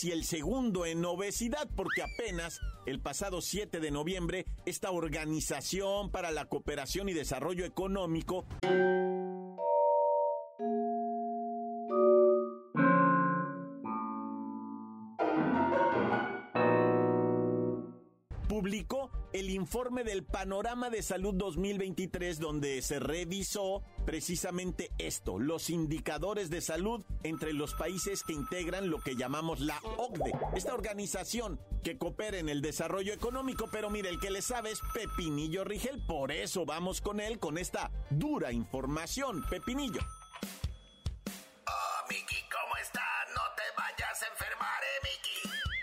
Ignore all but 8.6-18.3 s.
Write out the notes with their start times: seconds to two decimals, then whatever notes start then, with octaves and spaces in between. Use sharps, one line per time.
8.63 F#3 G5
9.58 B4 D5 E5 A#5
10.59 A#3 G#4 F5
11.88 A#3 F4 F#4 D5 D6 D#6
12.75 D3 F3 A#3 C#4 C5
13.84 A2
15.19 D#4 G4 A4 B4 F5 G5
15.36 F#1 F2
15.54 E4 F4 A#5
15.72 C5 C#5 A#5 F#6
15.92 C2 A#2 G#3
16.10 F#5 G#5 F#6
16.54 A#1 A#2 B3 D#4 F#4 E6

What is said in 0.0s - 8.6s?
y el segundo en obesidad, porque apenas el pasado 7 de noviembre, esta Organización para la Cooperación y Desarrollo Económico